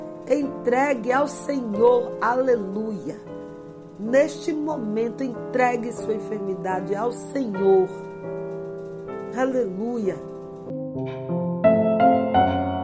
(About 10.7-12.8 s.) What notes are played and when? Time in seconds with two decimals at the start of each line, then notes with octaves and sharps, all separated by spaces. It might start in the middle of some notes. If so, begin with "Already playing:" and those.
Already playing: D#3 C4
10.95 C3
11.29 F3
11.64 A3 E5
12.00 C4 F5
12.34 F#2 F#5